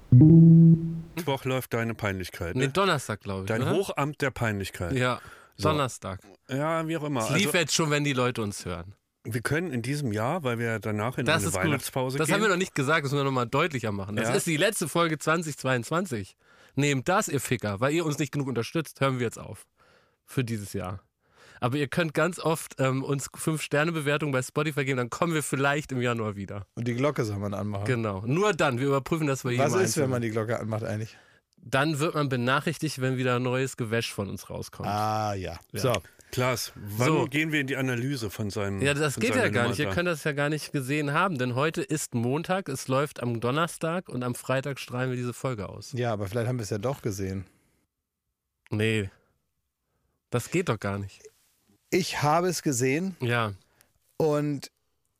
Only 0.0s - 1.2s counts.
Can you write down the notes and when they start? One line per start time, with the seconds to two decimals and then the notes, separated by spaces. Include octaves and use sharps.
0.12 B2
0.21 D#3
0.30 E3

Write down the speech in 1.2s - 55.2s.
Mittwoch läuft deine Peinlichkeit. Nee, Ne? Donnerstag, glaube ich. Dein oder? Hochamt der Peinlichkeit. Ja, So. Donnerstag. Ja, wie auch immer. Es lief Also, jetzt schon, wenn die Leute uns hören. Wir können in diesem Jahr, weil wir danach in Das eine ist gut. Weihnachtspause Das gehen. haben wir noch nicht gesagt, das müssen wir nochmal deutlicher machen. Das Ja. ist die letzte Folge 2022. Nehmt das, ihr Ficker. Weil ihr uns nicht genug unterstützt, hören wir jetzt auf. Für dieses Jahr. Aber ihr könnt ganz oft ähm, uns 5-Sterne-Bewertungen bei Spotify geben, dann kommen wir vielleicht im Januar wieder. Und die Glocke soll man anmachen. Genau. Nur dann. Wir überprüfen das bei jedem Was ist, Einzelnen. wenn man die Glocke anmacht eigentlich? Dann wird man benachrichtigt, wenn wieder neues Gewäsch von uns rauskommt. Ah, ja. So. Klaas, wann So. gehen wir in die Analyse von seinem Ja, das geht ja gar Nummer nicht. Ihr da? könnt das ja gar nicht gesehen haben, denn heute ist Montag, es läuft am Donnerstag und am Freitag strahlen wir diese Folge aus. Ja, aber vielleicht haben wir es ja doch gesehen. Nee. Das geht doch gar nicht. Ich habe es gesehen Ja. und